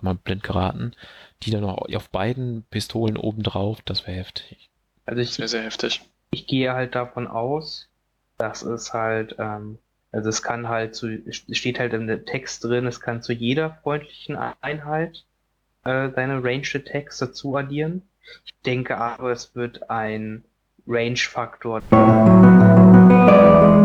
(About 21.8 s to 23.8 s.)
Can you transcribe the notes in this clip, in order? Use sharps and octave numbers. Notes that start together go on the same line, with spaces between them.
A2 C#5
A2
F#3
B3
A2
F#3
B3
B3
G#3 D5
E2
G#3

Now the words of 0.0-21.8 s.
mal blind geraten, die dann noch auf beiden Pistolen obendrauf, das wäre heftig. Also ich, sehr, sehr heftig. Ich gehe halt davon aus, dass es halt, ähm, also es kann halt zu, steht halt im Text drin, es kann zu jeder freundlichen Einheit äh, seine Ranged Attacks dazu addieren. Ich denke aber, es wird ein Range-Faktor